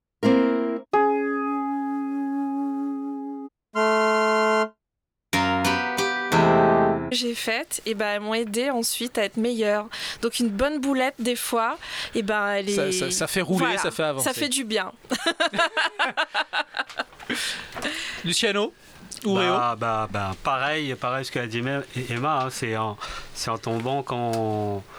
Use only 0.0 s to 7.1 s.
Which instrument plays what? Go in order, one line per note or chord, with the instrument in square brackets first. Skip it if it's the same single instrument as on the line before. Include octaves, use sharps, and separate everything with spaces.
[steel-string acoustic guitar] A#3 C4 E4 A#4
[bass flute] C#4 [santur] G#4
[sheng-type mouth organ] A3 C6 F6
[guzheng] F#2 A#4 F5
B3 G4 B5
G4 B4
[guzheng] E2 C3 E4 [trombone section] G#3 A3 G4